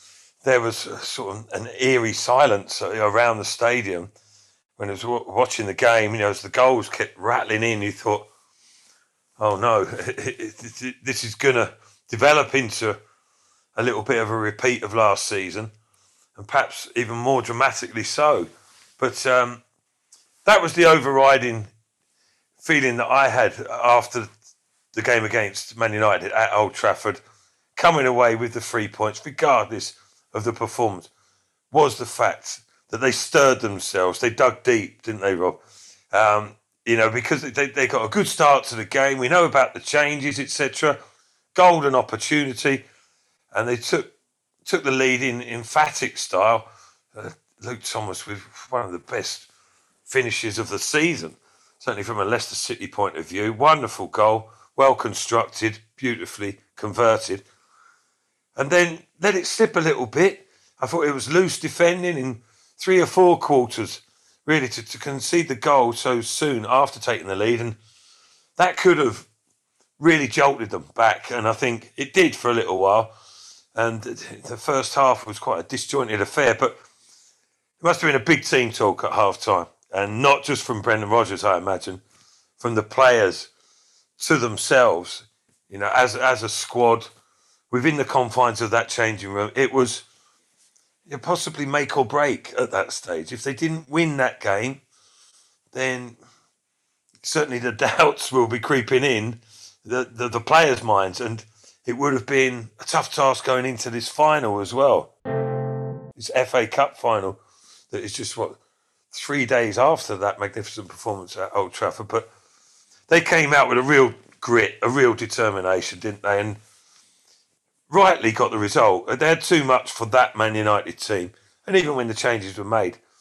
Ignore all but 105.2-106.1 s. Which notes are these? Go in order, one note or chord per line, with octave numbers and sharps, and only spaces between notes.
C3 A3 C4